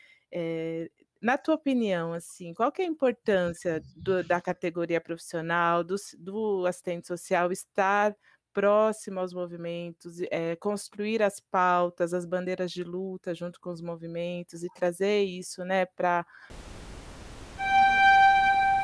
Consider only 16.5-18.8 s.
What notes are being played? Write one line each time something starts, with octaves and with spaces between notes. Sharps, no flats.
G5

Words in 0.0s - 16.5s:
É, na tua opinião, assim, qual que é a importância do, da categoria profissional, do, do, assistente social estar próximo aos movimentos, é, construir as pautas, as bandeiras de luta junto com os movimentos e trazer isso, né, para